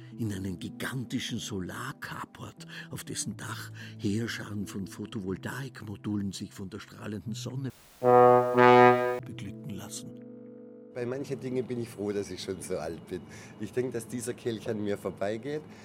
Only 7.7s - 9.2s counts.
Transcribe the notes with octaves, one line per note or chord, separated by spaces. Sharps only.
B2
B2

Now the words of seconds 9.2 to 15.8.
beglücken lassen. Bei manchen Dingen bin ich froh, dass ich schon so alt bin. Ich denke, dass dieser Kelch an mir vorbeigeht.